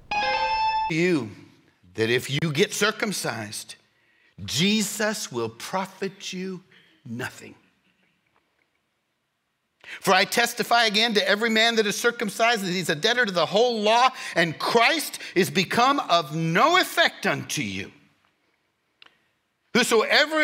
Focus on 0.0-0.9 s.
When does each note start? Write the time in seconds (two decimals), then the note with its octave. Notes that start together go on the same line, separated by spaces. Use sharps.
0.12 G#5
0.23 C5
0.33 A5